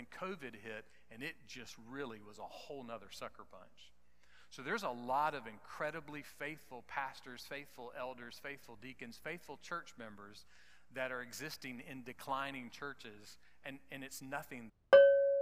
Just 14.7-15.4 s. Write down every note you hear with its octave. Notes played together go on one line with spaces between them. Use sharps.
C#5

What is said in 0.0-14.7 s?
then COVID hit, and it just really was a whole nother sucker punch. So there's a lot of incredibly faithful pastors, faithful elders, faithful deacons, faithful church members that are existing in declining churches, and, and it's nothing